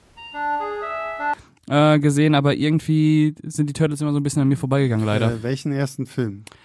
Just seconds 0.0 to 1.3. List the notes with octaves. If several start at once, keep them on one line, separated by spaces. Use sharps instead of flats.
A#5
D4
G#4
E5
D4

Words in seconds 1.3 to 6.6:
äh, gesehen, aber irgendwie sind die Turtles immer so ein bisschen an mir vorbeigegangen, leider. Äh, welchen ersten Film?